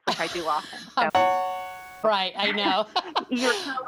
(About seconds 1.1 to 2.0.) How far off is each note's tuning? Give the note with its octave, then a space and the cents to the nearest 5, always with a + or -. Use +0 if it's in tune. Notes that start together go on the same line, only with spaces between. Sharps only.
C#5 +0 F#5 +0 A#5 -45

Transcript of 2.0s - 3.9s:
right, I know.